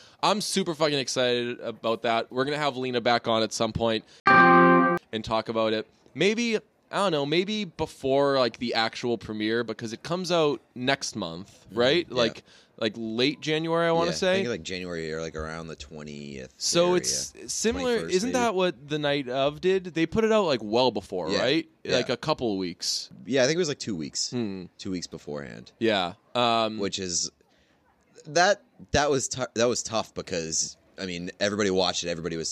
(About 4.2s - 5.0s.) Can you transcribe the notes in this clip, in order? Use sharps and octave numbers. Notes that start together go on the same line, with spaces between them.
F3 C4 G4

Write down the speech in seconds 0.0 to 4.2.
I'm super fucking excited about that. We're gonna have Lena back on at some point